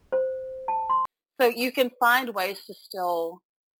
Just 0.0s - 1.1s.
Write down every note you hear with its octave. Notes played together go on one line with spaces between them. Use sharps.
C5
A5
C6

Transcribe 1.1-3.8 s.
So you can find ways to still